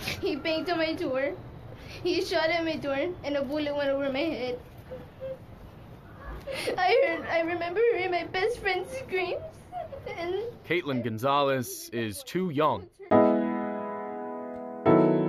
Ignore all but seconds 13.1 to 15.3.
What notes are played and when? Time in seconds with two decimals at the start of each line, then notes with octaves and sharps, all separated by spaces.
13.11 G#3 B3 E4 G#4 D#5
14.86 D#3 F#3 B3 E4 A4